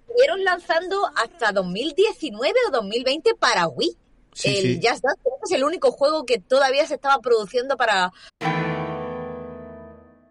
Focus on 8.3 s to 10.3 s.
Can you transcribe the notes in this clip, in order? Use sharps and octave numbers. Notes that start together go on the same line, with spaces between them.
E2 D#3 E3 A3 B3 G5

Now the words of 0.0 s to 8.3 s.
estuvieron lanzando hasta 2019 o 2020 para Wii. Sí, el sí. Just Dance es el único juego que todavía se estaba produciendo para,